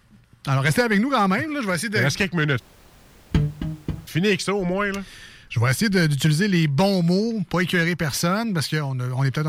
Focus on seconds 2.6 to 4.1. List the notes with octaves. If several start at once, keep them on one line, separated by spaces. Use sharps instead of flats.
D3
D#3
E3